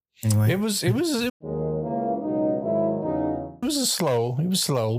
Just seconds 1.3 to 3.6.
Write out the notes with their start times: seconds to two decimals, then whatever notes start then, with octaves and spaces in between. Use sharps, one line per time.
1.42 D#2 D#3 F#3 G#3
1.82 C#2 C#3 E3 A#3
2.21 C#2 B2 F#3 D#4
2.60 G#2 D#3 F#3 E4
3.01 E2 C#3 F#3 D#4